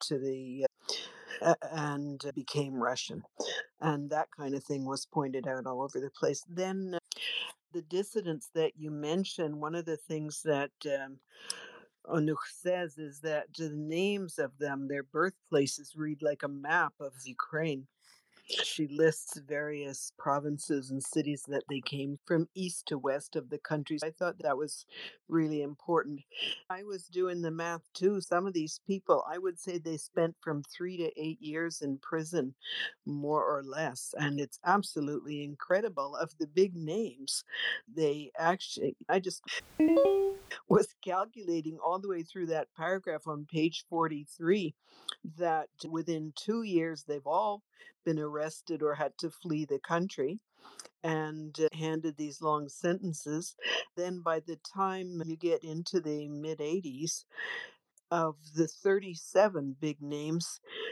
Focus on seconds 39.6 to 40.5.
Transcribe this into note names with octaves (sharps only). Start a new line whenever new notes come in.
D#4
E4
C#5
G4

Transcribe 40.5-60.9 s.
was calculating all the way through that paragraph on page 43 that within two years, they've all been arrested or had to flee the country and uh, handed these long sentences. Then, by the time you get into the mid 80s, of the 37 big names,